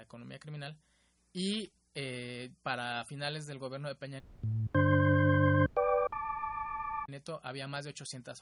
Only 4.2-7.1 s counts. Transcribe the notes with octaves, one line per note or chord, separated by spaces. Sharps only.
A2
G2 D3 D4 C5 C6 G6
B4 D5 G5 D6
A5 D6